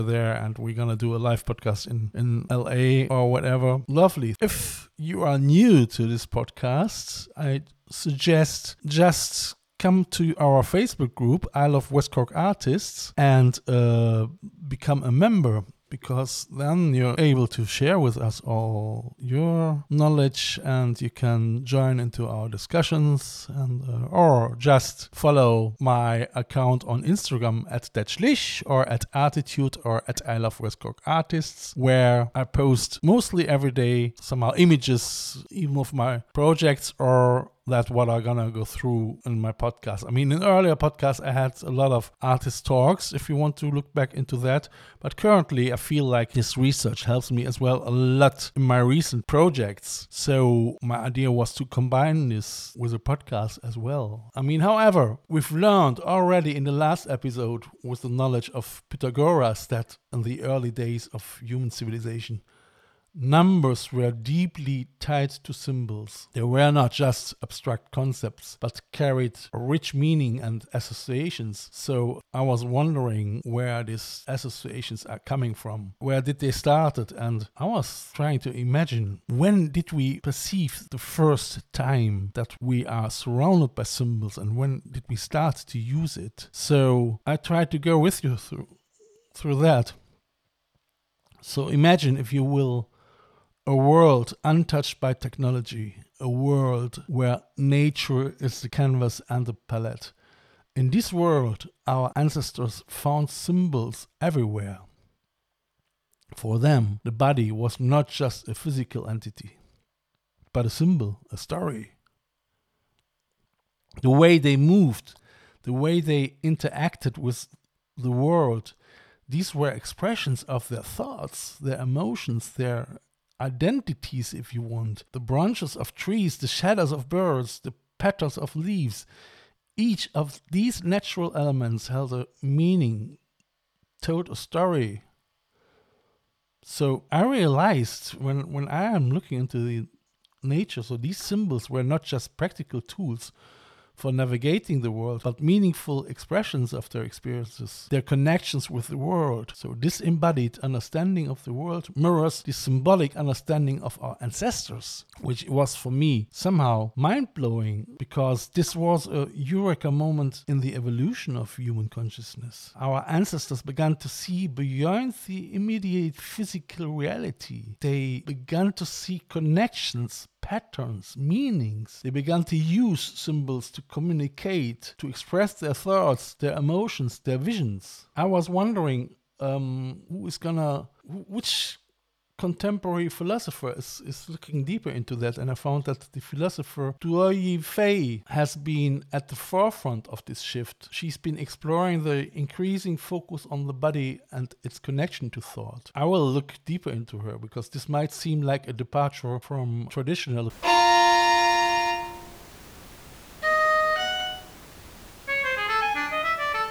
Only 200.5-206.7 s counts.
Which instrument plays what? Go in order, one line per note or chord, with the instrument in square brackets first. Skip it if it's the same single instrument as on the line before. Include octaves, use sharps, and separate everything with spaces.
[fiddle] F4 A#5
[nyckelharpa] D#5
F#5
[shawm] C#5
C5
G#4
A4
G#5
D4
D#5
E5
D5
A4